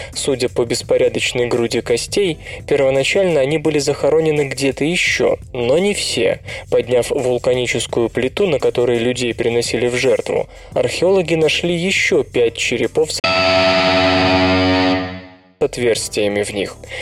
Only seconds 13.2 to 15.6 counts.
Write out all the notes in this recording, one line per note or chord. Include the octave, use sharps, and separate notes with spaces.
F#2 E5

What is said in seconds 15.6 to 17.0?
отверстиями в них.